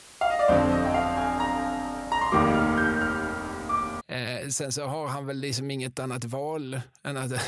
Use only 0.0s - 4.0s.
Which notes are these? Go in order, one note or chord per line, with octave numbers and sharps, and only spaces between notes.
F5
D#5
D5
G1 F2 D3 F3 C4 C5
D#5
G5
F5
G#5
A#5
A#5
C6
F1 D#2 D#3 G3 A#3 D6
F6
G6
F6
D6